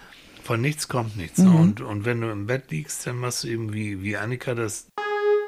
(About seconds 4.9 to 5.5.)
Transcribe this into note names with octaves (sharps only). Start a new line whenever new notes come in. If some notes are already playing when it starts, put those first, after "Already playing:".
G#4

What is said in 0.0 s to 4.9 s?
Von nichts kommt nichts. ne? Und, und wenn du im Bett liegst, dann machst du eben, wie, wie Annika das